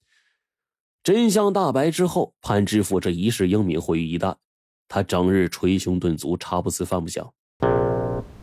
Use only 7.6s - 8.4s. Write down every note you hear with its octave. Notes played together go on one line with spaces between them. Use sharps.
A#1 C3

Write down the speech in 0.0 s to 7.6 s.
真相大白之后，潘知府这一世英名毁于一旦。他整日捶胸顿足，茶不思饭不想，